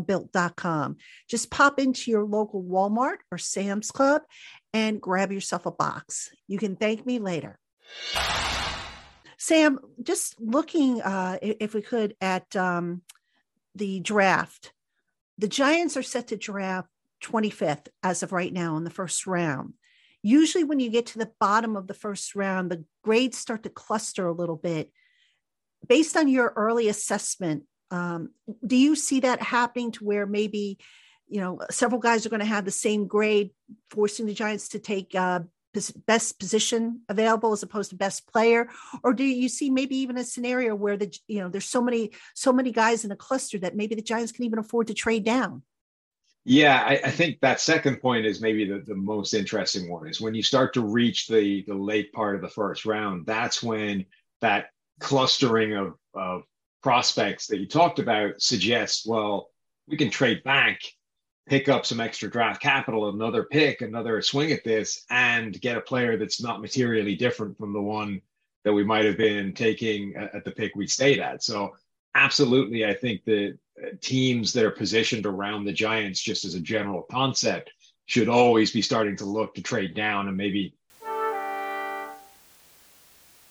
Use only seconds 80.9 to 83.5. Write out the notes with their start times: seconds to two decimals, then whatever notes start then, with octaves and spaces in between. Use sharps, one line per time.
81.03 A3 D4 G4 A4
81.31 G4